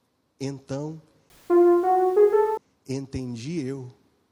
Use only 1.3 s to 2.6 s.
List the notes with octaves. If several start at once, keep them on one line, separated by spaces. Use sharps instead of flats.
F4
F#4
G#4
A4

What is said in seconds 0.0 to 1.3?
Então